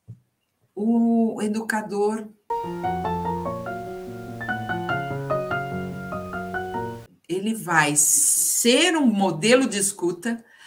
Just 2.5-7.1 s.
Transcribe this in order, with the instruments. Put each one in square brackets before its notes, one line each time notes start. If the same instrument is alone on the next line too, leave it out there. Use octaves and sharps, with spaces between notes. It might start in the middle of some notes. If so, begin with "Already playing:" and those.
Already playing: [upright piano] A#4 A#5
F3
F2 F#4 F#5
F2 A4 A5
F3 A#4 A#5
A#2 C#5 C#6
F#3 F5 F6
F#3
A#2
A#2
A6
A2 F#5 F#6
F3 F#5 F#6
C#3 F5 F6
C#3
F#3 D#5 D#6
C#3 F5 F6
F#2
F#2
F#2 D#5 D#6
F#2 F5 F6
F#3 F#5 F#6
A#2 A#4 A#5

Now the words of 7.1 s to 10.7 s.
ele vai ser um modelo de escuta